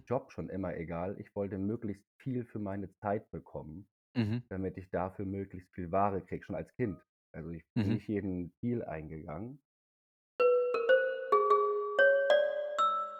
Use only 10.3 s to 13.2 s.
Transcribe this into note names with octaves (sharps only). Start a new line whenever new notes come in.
B4
A#4
C5
G#4
G#4
C#5
D5
E6